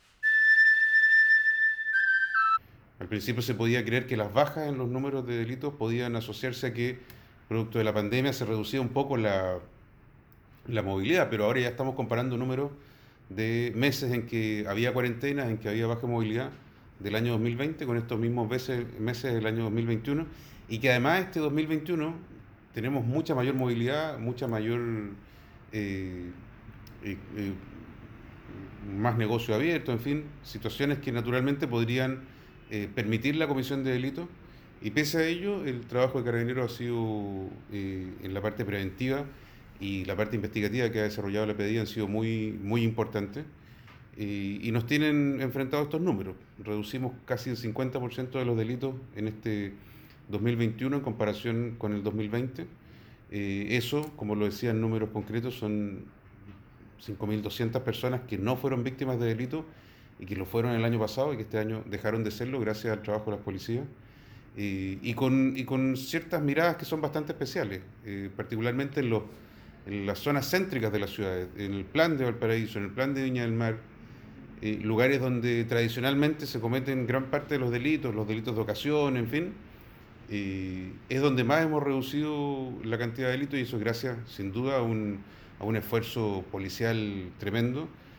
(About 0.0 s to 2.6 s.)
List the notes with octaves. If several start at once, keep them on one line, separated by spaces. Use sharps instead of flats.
A6
G6
A6
G6
E6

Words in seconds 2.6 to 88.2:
Al principio se podía creer que las bajas en los números de delitos podían asociarse a que, producto de la pandemia, se reducía un poco la, la movilidad, pero ahora ya estamos comparando números de meses en que había cuarentenas, en que había baja movilidad del año 2020 con estos mismos meses, meses del año 2021 y que además este 2021 tenemos mucha mayor movilidad, mucha mayor eh, eh, eh, más negocio abierto, en fin, situaciones que naturalmente podrían eh, permitir la comisión de delitos. Y pese a ello, el trabajo de Carabineros ha sido eh, en la parte preventiva y la parte investigativa que ha desarrollado la PDI han sido muy, muy importantes. Eh, y nos tienen enfrentados estos números. Reducimos casi el 50% de los delitos en este 2021 en comparación con el 2020. eso, como lo decía en números concretos, son 5.200 personas que no fueron víctimas de delitos y que lo fueron el año pasado y que este año dejaron de serlo gracias al trabajo de las policías. y, con, y con ciertas miradas que son bastante especiales, eh, particularmente en, en las zonas céntricas de la ciudad, en el plan de Valparaíso, en el plan de Viña del Mar, eh, lugares donde tradicionalmente se cometen gran parte de los delitos, los delitos de ocasión, en fin, es donde más hemos reducido la cantidad de delitos y eso es gracias, sin duda, a un a un esfuerzo policial tremendo